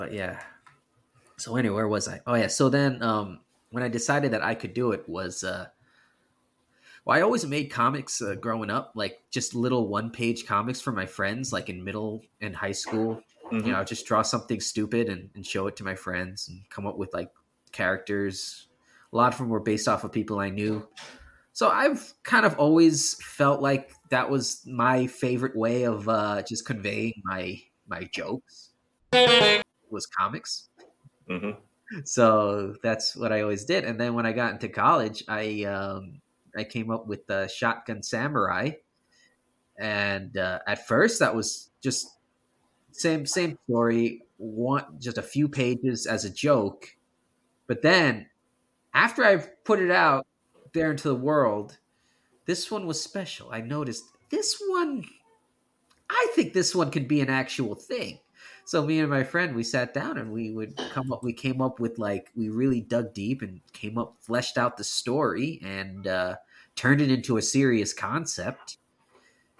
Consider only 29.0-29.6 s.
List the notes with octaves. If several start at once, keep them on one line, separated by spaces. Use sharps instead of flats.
B3
A#3
G#3